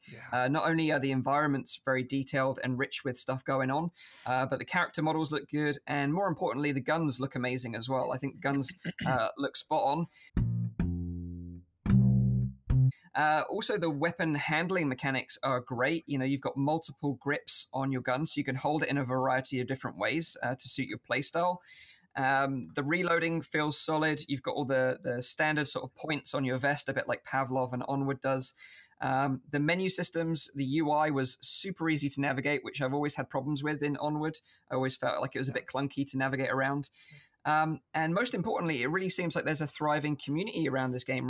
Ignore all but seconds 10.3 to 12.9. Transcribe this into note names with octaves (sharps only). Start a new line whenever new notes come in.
A#2 F3
F2
B1 G3
C3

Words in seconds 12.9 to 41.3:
Uh, also, the weapon handling mechanics are great. You know, you've got multiple grips on your gun, so you can hold it in a variety of different ways uh, to suit your playstyle. Um, the reloading feels solid. You've got all the the standard sort of points on your vest, a bit like Pavlov and Onward does. Um, the menu systems, the UI was super easy to navigate, which I've always had problems with in Onward. I always felt like it was a bit clunky to navigate around. Um, and most importantly, it really seems like there's a thriving community around this game